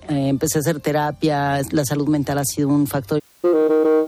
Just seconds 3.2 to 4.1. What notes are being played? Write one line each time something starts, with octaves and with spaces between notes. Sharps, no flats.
F3
D#3
D#3
D#3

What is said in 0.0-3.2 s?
eh, empecé a hacer terapia. La salud mental ha sido un factor